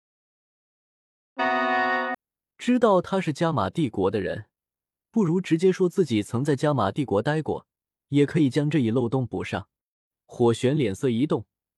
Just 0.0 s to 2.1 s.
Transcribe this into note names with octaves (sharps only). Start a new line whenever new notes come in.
B3 C4 F#4 E5 A#5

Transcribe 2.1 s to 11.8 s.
知道他是加玛帝国的人，不如直接说自己曾在加玛帝国待过，也可以将这一漏洞补上。火玄脸色一动，